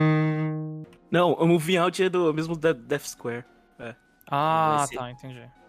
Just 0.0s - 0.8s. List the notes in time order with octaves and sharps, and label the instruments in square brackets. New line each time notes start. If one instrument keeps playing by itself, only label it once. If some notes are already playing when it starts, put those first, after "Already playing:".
Already playing: [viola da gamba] D#3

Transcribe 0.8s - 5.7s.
Não, o Moving Out é do mesmo da Death Square. Ah, Esse- tá, entendi.